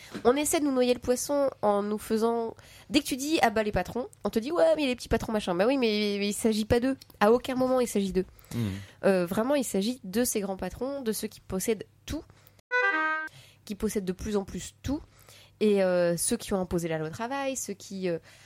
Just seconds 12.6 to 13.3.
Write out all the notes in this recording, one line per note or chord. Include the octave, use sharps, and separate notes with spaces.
B4
G4
D#4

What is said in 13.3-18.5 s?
qui possèdent de plus en plus tout, et euh, ceux qui ont imposé la loi au travail, ceux qui, euh,